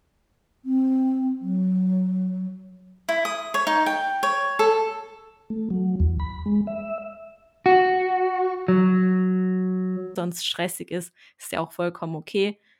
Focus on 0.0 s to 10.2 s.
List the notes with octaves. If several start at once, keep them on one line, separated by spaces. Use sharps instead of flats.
C4
F#3
E4
D#6
C#5
D#4
G5
C#5
A4
A3
F#3
E2
B5
G#3
E5
F#4
F#3